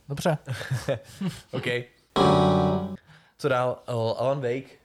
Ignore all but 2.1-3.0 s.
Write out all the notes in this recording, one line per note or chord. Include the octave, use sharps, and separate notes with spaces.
F#2 D3 F#3 G3